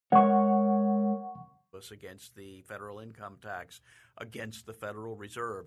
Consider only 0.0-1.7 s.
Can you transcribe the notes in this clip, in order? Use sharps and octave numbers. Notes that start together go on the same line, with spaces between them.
G#3 A#4 C#5 F#5 C#6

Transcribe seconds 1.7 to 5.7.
us against the federal income tax, against the Federal Reserve,